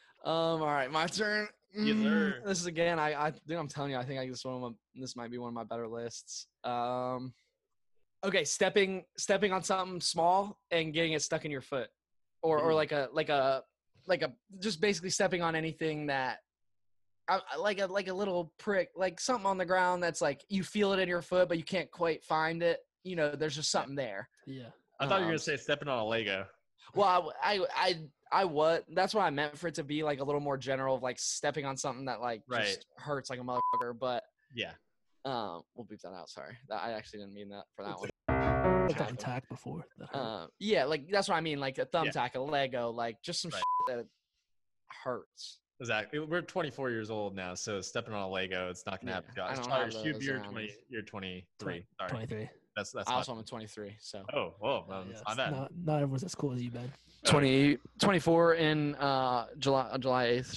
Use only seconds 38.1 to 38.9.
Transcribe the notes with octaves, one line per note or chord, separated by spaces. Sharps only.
C2
C2
F#3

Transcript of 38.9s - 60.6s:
It's Okay. a thumbtack before. That. Uh, yeah, like that's what I mean. Like a thumbtack, a Lego, like just some Right. shit that hurts. Exactly. We're 24 years old now, so stepping on a Lego, it's not gonna Yeah, happen. I Guys, don't Sorry, have those you're around 20. You're 23. Sorry, Twenty-three. That's that's. I my- also am 23, so oh, whoa, Uh, um, yeah, my it's bad. not, not everyone's as cool as you, Ben. 20, 24 in uh July July 8th.